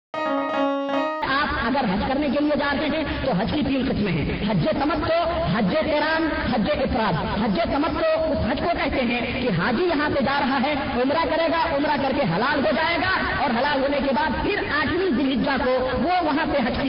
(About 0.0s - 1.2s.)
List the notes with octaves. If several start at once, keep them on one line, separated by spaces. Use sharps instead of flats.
D#4
C#4
D#4
D#4
C#4
C#4
D#4